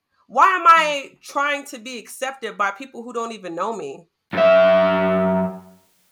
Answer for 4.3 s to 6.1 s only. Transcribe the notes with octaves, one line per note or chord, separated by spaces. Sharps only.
F#2 E5